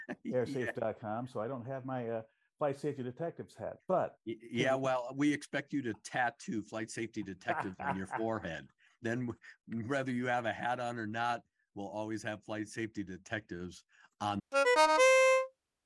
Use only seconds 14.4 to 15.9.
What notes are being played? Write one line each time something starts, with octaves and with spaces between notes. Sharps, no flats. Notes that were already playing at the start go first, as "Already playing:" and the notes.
C#4
B4
D#4
D#4
C5